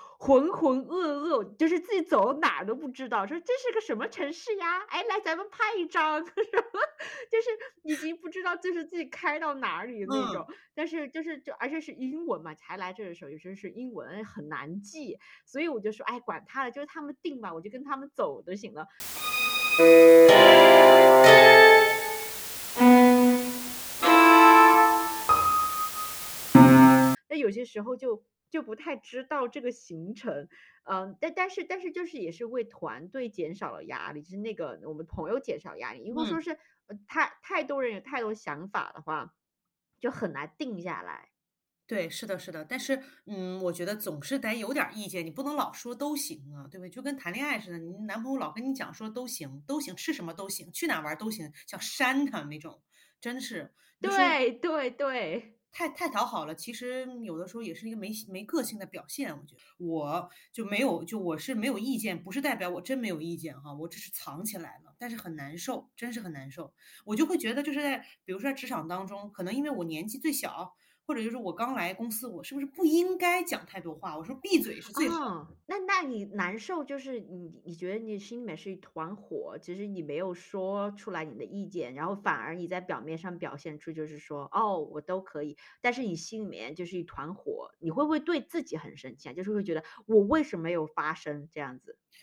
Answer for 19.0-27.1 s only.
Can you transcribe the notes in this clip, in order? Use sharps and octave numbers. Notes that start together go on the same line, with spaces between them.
D#6
E3
C3 G#3 E4 F4 D5
G#4 A4 D#5 A6 C#7
B3
E4 F4 A4 D6 E6
D#6
C3